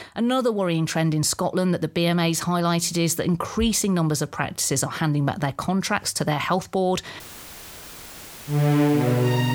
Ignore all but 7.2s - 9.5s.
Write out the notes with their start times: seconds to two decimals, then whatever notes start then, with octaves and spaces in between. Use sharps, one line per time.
8.46 D3
8.91 B2
9.19 A#5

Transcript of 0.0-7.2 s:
Another worrying trend in Scotland that the BMA's highlighted is that increasing numbers of practices are handing back their contracts to their health board